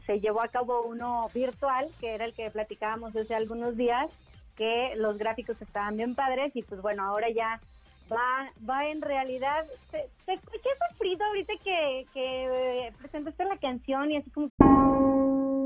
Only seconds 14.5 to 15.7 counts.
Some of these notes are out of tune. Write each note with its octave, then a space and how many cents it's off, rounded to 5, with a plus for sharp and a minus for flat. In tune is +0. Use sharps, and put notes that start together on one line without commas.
C#4 -45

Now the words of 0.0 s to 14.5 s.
se llevó a cabo uno virtual, que era el que platicábamos hace algunos días, que los gráficos estaban bien padres, y pues bueno, ahora ya va va en realidad. Te, escuché sufrido ahorita que, que presentaste la canción, y así como